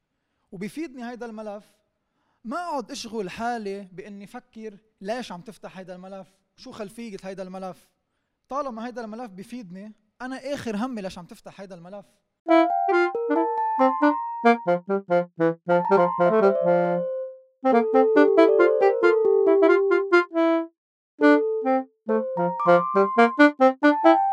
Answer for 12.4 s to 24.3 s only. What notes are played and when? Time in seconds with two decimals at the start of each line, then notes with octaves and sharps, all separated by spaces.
12.49 E4 F5
12.70 G5
12.88 G4
12.92 F4
13.15 A#4
13.30 D4
13.35 E4 A5
13.58 A5
13.79 C4 C6
14.02 D4 A#5
14.45 A#3
14.67 F3
14.89 G3
15.10 F3
15.40 E3
15.68 F3 A5
15.85 A#5
15.91 G3
15.97 F3 C6
16.19 F3
16.26 E5
16.30 A3
16.41 G3
16.44 C5
16.55 D5
16.63 F3
16.85 C5
17.64 C4
17.72 A#3 A4
17.94 C4 A4
18.16 D4 G4
18.28 G4
18.37 E4 A4
18.48 D5
18.59 F4 C5
18.81 G4 A#4
19.03 F4 A4
19.25 G4
19.47 E4 G4
19.62 E4
19.68 F4
19.90 F4
20.12 F4
20.34 E4
21.21 D4 A4
21.64 C4
22.09 A3 C5
22.37 F3 A#5
22.60 D6
22.66 F3 C6
22.96 G3 C6
23.18 A#3
23.39 D4
23.61 C4
23.83 D4 A5
24.04 E4 G5